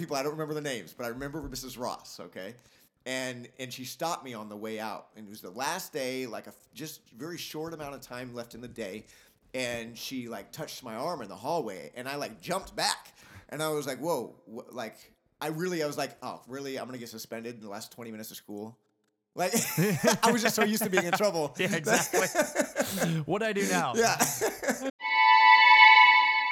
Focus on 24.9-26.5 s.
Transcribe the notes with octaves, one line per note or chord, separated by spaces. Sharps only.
A5 B5 C#7